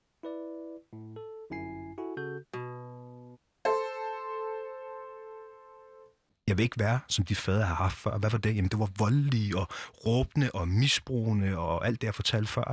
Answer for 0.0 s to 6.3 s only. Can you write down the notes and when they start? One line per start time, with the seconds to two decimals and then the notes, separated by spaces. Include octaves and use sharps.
0.23 E4 B4 D5
0.93 A2
1.16 A4
1.50 G1 F#2 E4 G#5 C7
1.98 E4 F#4 A4 G#5
2.17 C#3 F#4 A4 G6
2.53 B2
3.65 A4 C5